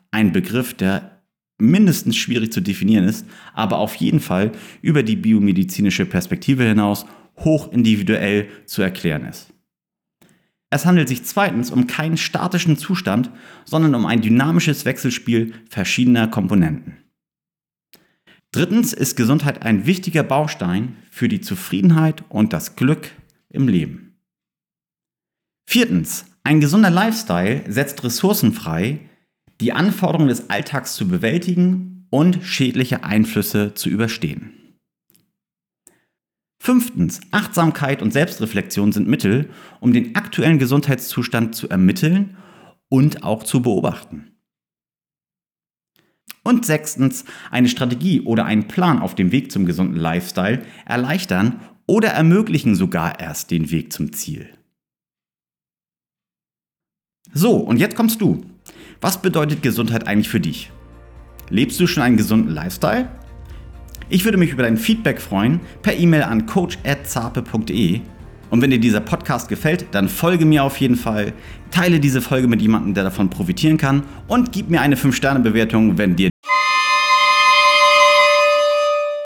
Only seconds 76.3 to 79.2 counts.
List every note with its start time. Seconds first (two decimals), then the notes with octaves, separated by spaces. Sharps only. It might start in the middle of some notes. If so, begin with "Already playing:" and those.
76.50 D5 C6 D#6